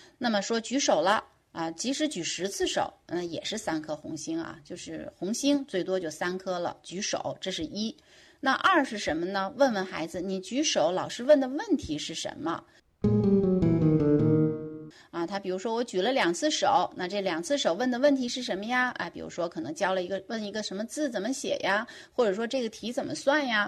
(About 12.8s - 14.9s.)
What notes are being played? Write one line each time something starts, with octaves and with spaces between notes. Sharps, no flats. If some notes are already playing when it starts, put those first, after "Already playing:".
A#2 G#3
G3
F#3
A#2 E3
D#3
D3
A#2 D#3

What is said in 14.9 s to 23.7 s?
啊，他比如说我举了两次手，那这两次手问的问题是什么呀？啊，比如说可能教了一个问一个什么字怎么写呀，或者说这个题怎么算呀？